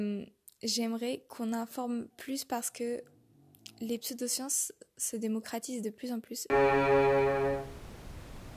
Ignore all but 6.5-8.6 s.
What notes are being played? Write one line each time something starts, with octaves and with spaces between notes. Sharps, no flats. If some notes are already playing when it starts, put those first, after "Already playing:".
Already playing: C#3